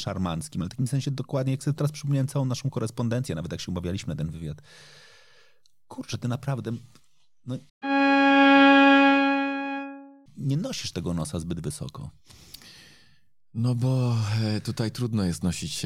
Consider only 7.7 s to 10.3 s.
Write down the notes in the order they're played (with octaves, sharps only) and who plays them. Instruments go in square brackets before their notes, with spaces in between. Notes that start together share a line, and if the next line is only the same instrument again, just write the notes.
[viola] C#4 G#5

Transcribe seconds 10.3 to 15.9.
nie nosisz tego nosa zbyt wysoko. No bo e, tutaj trudno jest nosić